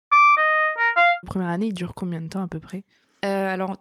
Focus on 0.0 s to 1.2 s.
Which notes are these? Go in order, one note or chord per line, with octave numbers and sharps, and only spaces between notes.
D6
D#5
A#4
F5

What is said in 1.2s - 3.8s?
première année, il dure combien de temps à peu près? Euh, alors,